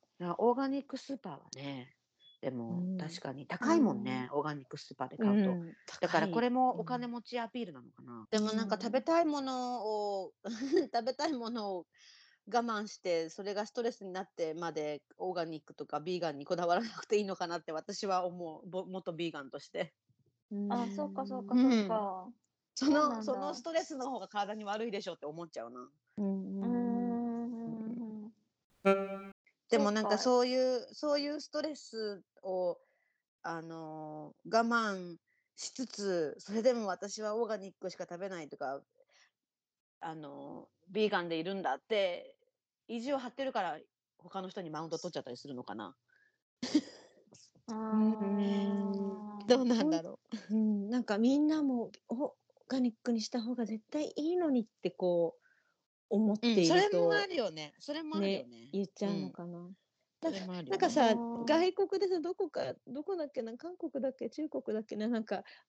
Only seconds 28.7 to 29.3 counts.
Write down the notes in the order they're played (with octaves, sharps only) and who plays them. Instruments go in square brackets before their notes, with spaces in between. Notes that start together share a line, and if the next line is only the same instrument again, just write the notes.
[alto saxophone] G3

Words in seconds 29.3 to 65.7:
でもなんかそそういうそういうストレスをあのー我慢しつつそれでも私はオーガニックしか食べないとかあのービーガンでいるんだって意地を張ってるから他の人にマウント取っちゃったりするのかな？あうんー。どうなんだろう。ん、なんかみんなもオーガニックにした方が絶対いいのにってこう思っう、ていそれると、もあるよね。それもあるよね。言っちゃうのかな。それもあるよねなんかさうん外国でさどこかどこだっけな韓国だっけ中国だっけななんか